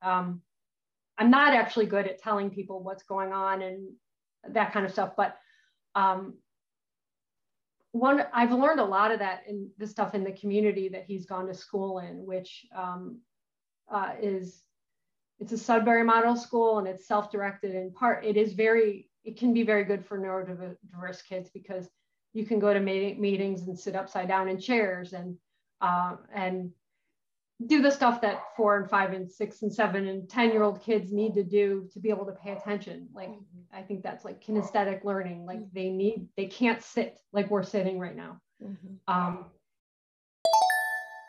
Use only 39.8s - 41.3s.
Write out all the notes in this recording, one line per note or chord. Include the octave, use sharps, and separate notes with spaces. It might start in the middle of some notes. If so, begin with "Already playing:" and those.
E5
A5
F#5
A6